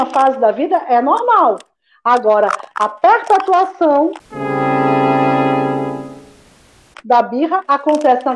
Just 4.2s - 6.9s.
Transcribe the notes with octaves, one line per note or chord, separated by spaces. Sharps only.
C#3 G3 A3 C4 E4 G#4